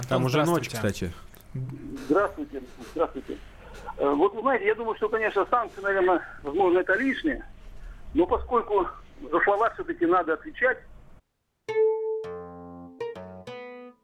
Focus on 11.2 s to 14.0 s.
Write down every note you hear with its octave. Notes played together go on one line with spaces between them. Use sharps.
A4
F2
A#4
F#2
B3